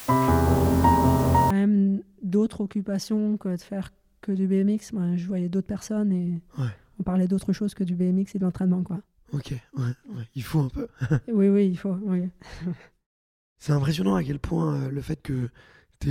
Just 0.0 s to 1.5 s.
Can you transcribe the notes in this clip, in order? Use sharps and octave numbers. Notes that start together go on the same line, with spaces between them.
C3 B5
E2
F1
F1
E2 A#5
C3
F1
A#5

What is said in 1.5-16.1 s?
même d'autres occupations que de faire que du BMX. Moi, je voyais d'autres personnes et on parlait d'autre chose que du BMX et de l'entraînement, quoi. Ok, ouais, il faut un peu. oui, oui, il faut. Oui. C'est impressionnant à quel point euh, le fait que tu